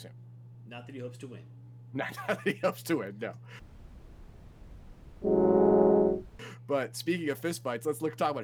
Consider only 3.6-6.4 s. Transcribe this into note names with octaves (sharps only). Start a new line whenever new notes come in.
A1 F#3 G#3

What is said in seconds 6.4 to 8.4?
But speaking of fistfights, let's look talk about